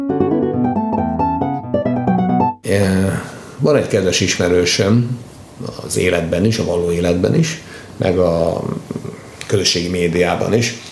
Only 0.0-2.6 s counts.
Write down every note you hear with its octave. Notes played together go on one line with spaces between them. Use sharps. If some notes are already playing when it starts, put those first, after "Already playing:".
Already playing: C#4
D3 F#4
F#4
B3 E4
F#4
B2
G5
A3 A5
A5
E2 G5
C#4 A5
C#3 F#5
B2
D5
B2 E5
G5
F#3 G5
F#5
B2 F#5
A5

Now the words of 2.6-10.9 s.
Van egy kedves ismerősöm az életben is, a való életben is, meg a közösségi médiában is,